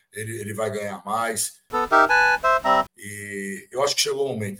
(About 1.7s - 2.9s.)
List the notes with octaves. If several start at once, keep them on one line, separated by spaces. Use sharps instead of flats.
B3 A4
D#4 G4 A#4 E5
B4 G#5 A5
C5 E5
G3 C4 E5 A#5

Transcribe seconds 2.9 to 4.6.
E eu acho que chegou o momento.